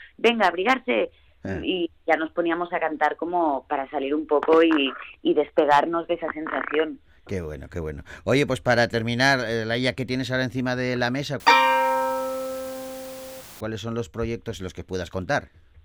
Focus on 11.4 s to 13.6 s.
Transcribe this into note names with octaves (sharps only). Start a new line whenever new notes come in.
C4 C#4 A#5 D6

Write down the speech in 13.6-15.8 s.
¿Cuáles son los proyectos en los que puedas contar?